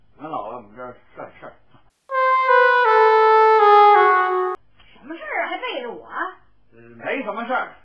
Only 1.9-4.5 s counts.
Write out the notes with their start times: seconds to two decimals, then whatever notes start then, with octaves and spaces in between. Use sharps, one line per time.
2.12 C5
2.49 B4
2.85 A4
3.60 G#4
3.96 F#4